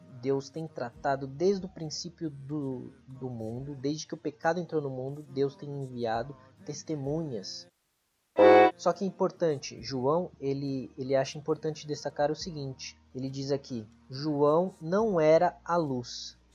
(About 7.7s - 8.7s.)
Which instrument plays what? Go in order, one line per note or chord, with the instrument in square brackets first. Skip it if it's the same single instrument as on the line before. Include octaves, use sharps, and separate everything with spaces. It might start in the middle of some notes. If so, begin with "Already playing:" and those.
[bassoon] G#2 [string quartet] E4 F#4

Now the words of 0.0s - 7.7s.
Deus tem tratado desde o princípio do, do mundo, desde que o pecado entrou no mundo, Deus tem enviado testemunhas.